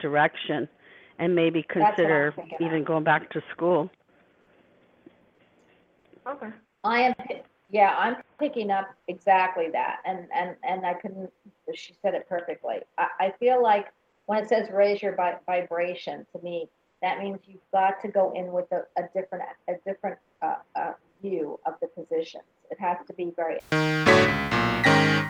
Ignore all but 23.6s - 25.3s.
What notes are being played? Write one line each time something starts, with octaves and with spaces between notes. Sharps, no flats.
D#3
G1 A2 D3 F#4 C#5 B6
C#2
B1 A#2
G#2 D#3 C#4 G5 A#6 B6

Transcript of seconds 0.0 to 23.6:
direction, and maybe consider even of. going back to school. Okay. I am, yeah, I'm picking up exactly that, and and and I couldn't. She said it perfectly. I, I feel like when it says raise your vibration, to me, that means you've got to go in with a, a different a different uh, uh, view of the positions. It has to be very